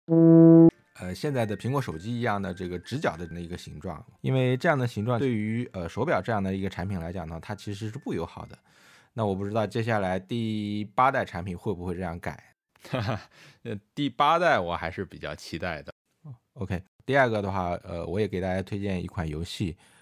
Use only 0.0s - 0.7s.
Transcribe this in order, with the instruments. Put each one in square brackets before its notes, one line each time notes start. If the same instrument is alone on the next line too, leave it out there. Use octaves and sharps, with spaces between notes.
[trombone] E3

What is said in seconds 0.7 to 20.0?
呃现在的苹果手机一样的这个直角的那一个形状，因为这样的形状对于呃手表这样的一个产品来讲呢，它其实是不友好的。那我不知道接下来第八代产品会不会这样改。哈哈，呃，第八代我还是比较期待的。OK，第二个的话，呃，我也给大家推荐一款游戏，